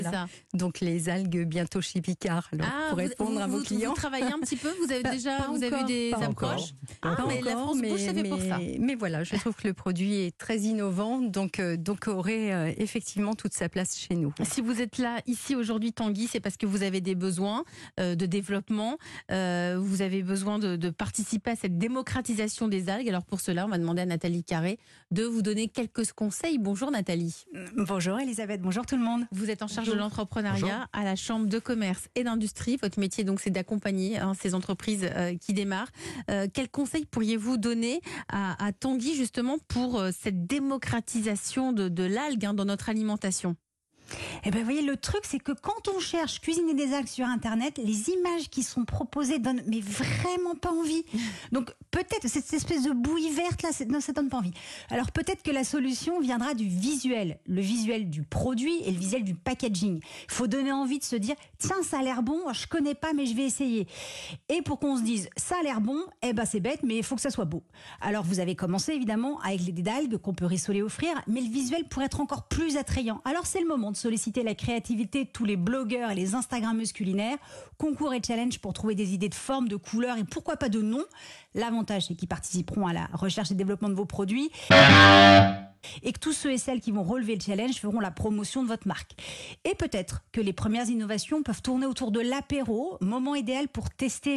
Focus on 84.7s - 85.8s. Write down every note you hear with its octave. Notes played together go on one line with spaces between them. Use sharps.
F#2
C#3
G2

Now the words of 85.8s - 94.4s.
et que tous ceux et celles qui vont relever le challenge feront la promotion de votre marque. Et peut-être que les premières innovations peuvent tourner autour de l'apéro, moment idéal pour tester